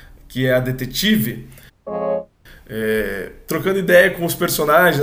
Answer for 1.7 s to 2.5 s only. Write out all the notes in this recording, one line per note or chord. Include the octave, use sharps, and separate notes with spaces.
F2 F3 G#3 C#5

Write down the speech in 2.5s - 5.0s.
é, trocando ideia com os personagens.